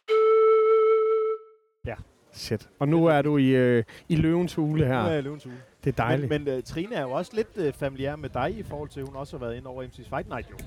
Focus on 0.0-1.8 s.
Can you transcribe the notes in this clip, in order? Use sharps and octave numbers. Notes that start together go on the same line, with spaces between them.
A4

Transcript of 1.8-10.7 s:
Ja. Shit. Og nu er du i, øh, i løvens hule her. Nu er jeg løvens hule. Det er dejligt. Men, men uh, Trine er jo også lidt uh, familiær med dig i forhold til, at hun også har været inde over MC's Fight Night jo.